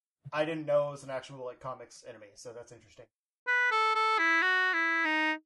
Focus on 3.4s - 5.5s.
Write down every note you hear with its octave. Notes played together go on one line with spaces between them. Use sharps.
B4
A4
A4
E4
F#4
E4
D#4